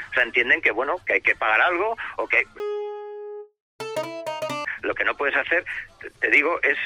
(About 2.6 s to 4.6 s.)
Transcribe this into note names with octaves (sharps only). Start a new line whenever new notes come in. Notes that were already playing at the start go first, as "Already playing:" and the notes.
Already playing: G#4
A4
D#4
E4
D#4
D#4
D4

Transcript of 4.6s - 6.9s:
lo que no puedes hacer, te, digo, es...